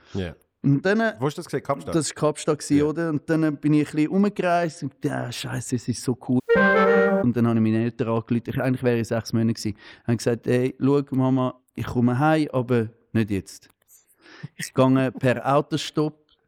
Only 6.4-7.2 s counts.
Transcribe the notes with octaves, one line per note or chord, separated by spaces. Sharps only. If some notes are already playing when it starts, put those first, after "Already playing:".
A#4
G3 C5
A4
A#4